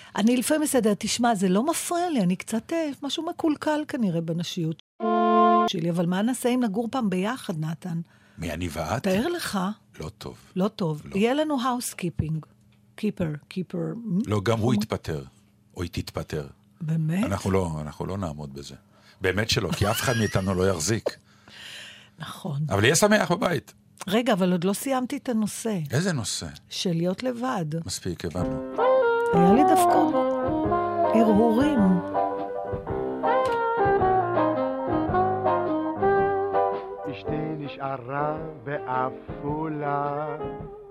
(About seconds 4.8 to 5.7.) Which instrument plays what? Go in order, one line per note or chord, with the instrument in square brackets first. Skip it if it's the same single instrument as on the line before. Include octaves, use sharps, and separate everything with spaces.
[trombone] A3 [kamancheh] F4